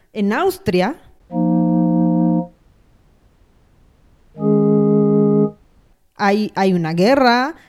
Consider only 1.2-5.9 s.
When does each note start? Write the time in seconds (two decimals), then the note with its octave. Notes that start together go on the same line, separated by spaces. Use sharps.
1.32 F3 A#3 D#4
4.36 D#3 G#3 C#4 G#4